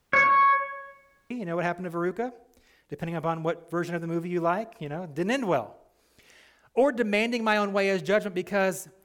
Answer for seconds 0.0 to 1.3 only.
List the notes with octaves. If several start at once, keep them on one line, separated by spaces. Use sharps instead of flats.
C#5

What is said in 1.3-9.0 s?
You know what happened to Veruca? Depending upon what version of the movie you like, you know, didn't end well. Or demanding my own way as judgment because